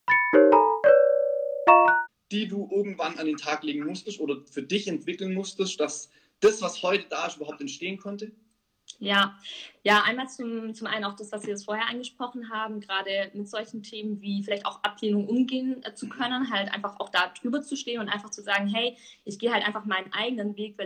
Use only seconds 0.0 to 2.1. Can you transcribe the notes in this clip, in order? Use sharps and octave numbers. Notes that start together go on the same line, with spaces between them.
B5 A6 C#7
D#4 G4 A#4 C5 C#5
A4 G#5 A#5 B5
B4 C#5 D5
F4 D#5 F5 A#5 C#6 E7
A#5 F#6